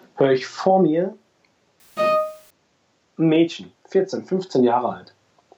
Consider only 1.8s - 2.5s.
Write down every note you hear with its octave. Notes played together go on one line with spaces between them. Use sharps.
D#5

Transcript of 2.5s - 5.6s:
ein Mädchen, 14, 15 Jahre alt,